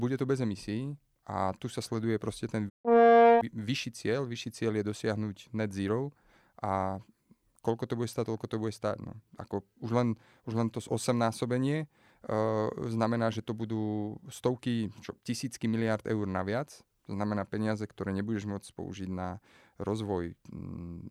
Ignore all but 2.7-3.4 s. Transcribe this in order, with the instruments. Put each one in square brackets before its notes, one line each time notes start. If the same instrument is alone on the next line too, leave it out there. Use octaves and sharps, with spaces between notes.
[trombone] A#3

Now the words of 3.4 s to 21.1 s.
vyšší cieľ. Vyšší cieľ je dosiahnuť net zero a koľko to bude stať, toľko to bude stať. No. Ako už, len, už len to 8 násobenie uh, znamená, že to budú stovky, čo, tisícky miliard eur naviac. To znamená peniaze, ktoré nebudeš môcť použiť na rozvoj m,